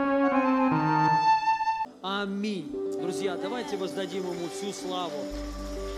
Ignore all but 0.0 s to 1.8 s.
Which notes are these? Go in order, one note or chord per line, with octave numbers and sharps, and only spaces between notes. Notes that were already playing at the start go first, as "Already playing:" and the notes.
Already playing: C#4
F#5
C4 G#5
A5
G#5
D#3 A5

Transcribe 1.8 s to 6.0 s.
Аминь. Друзья, давайте воздадим Ему всю славу.